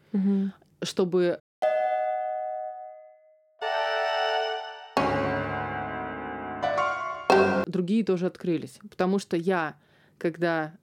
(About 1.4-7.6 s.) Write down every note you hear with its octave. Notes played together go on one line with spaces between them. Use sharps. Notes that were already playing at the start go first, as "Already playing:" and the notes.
D#5 F#5
A4 D5 E5 F#5 G5 A5 A#5
G#1 D2 C#4
D5 E5 F#5
C6 C#6 F6
G1 F#2 G4 C5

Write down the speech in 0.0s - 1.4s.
угу чтобы